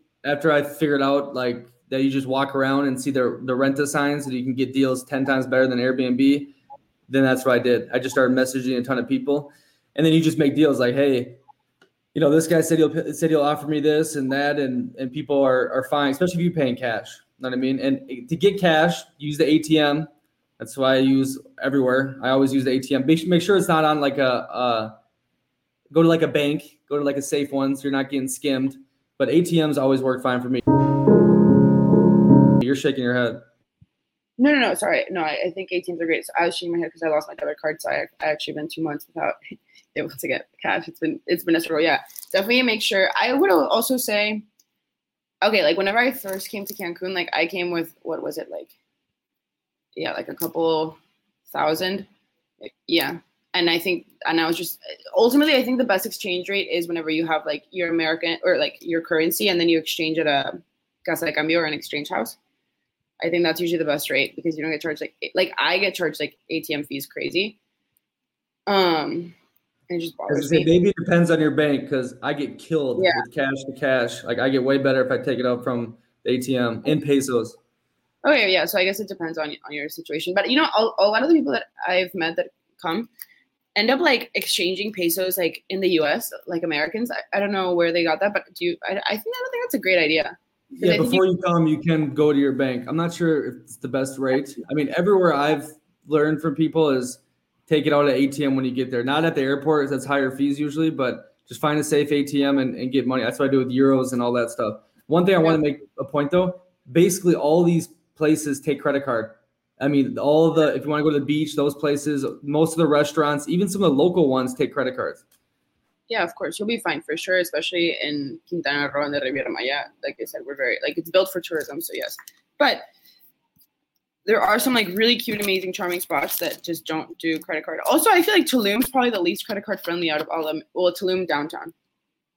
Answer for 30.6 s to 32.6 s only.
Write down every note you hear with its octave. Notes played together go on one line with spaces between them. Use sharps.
C#3 D#4
F3 G#3
C#3
F3 G#3
C#3 D#4